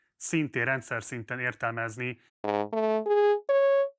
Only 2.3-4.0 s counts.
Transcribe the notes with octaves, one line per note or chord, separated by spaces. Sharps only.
G#2
A3
G#4
C#5